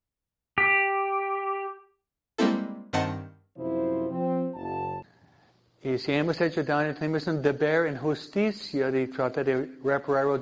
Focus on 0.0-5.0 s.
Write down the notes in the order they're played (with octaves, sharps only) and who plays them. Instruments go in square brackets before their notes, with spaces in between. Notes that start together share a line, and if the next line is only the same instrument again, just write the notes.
[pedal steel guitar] G4
[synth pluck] G3 G#3 A#3 C4 E4 A4
G2 D#3 C4 D#5 F#5 A5
[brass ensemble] F#2 C3 F3 E4 C5
F3 C4
F#1 A5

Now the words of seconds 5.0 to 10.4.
Y si hemos hecho daño, tenemos un deber en justicia de tratar de reparar el